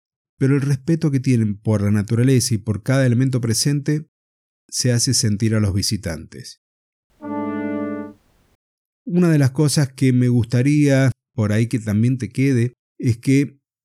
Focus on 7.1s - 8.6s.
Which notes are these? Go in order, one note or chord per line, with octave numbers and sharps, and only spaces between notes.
G#2 G#3 A3 D4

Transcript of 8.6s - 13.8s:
Una de las cosas que me gustaría por ahí que también te quede es que